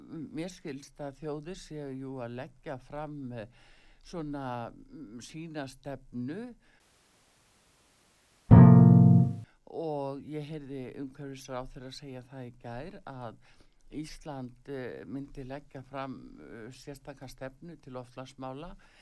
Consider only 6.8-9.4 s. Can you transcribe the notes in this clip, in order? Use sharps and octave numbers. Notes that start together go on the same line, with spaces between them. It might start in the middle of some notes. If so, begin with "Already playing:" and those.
A2 C3 F3 A#3